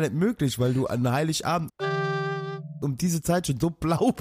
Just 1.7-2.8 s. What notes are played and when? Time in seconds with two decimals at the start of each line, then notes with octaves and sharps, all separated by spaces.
1.80 D3 E3 G4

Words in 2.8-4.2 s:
um diese Zeit schon so blau